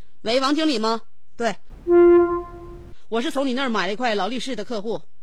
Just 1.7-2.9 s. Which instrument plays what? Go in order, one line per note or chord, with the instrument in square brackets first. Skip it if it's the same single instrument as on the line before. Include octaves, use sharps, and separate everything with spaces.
[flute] F4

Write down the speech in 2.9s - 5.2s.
我是从你那儿买了一块劳力士的客户。